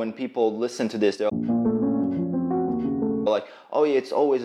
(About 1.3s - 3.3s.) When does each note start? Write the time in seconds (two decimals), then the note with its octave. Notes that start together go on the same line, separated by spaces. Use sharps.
1.31 A#1
1.48 A#2
1.65 A3
1.82 C#4
1.99 F#2
2.16 F3
2.33 C4
2.50 F#4
2.67 D#2
2.84 C#3
3.02 A3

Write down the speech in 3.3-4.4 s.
like oh yeah it's always